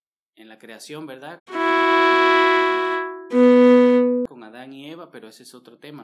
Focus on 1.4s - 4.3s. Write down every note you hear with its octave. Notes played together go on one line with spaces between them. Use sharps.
E4 F#4
B3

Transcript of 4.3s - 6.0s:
Con Adán y Eva, pero ese es otro tema.